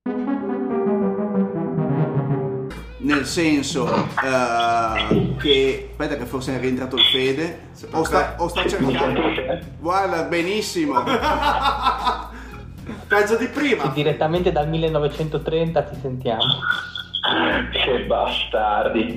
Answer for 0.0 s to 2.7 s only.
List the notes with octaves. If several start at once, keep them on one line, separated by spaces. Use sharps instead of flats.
G#3 B3
C#4
G4
B3
A#3 G4
G#3
G3 B4
G#3
G3 B4
E3
B3
D#3
C#3
D#3 G#3
C#3
C#3 G4